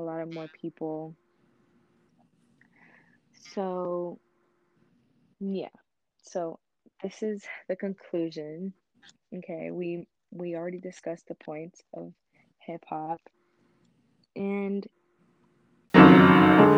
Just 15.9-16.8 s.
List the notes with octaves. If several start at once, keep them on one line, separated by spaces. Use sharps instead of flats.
F#1 F2 D#3 F#3
D3 G#3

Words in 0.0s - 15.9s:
lot of more people. So, yeah. So this is the conclusion. Okay, we we already discussed the points of hip hop, and